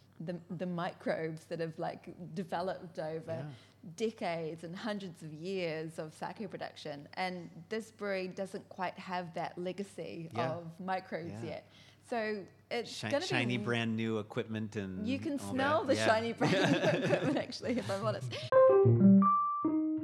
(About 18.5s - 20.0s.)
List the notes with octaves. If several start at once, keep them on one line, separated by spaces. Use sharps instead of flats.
C5
G4
A#2
G3
D6
D#4